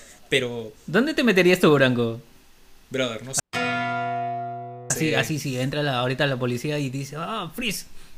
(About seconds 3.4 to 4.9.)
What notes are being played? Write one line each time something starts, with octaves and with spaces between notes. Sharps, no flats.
B2 B3 F5